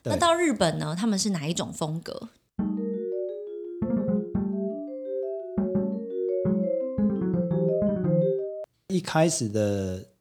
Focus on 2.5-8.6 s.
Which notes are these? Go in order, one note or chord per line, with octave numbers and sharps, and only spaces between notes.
G3 A3 D#4
A#4
F#4
D5
G#4
F4
F4
A3 C5
A#3
G3 A3 G#4
F#3 G#3
F4
G3 A3 G4
E5
D4
C5
G4
E5
F#4
G3 A3 C#5
G3 A3 C#4
A#4
F#4
C#5
F#3 G#3 E4
C5
C4
G#3 A4
G3
E4
F#3
F3 G3 C5
E3 F#3 G4
D#5
G#3
G3 D#4
F#3
D#3 F3 C5
G4
D#5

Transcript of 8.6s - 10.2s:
一开始的